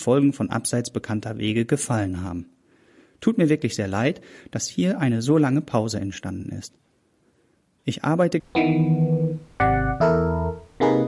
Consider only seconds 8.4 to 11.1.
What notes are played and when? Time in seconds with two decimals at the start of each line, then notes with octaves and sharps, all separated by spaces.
8.55 D#3 E3 B3
9.60 G#1 C3 D5 F#5
10.00 E2 E4 A4 A#4
10.80 C3 A#3 D#4 G#4 B4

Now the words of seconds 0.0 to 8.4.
Folgen von Abseits bekannter Wege gefallen haben. Tut mir wirklich sehr leid, dass hier eine so lange Pause entstanden ist. Ich arbeite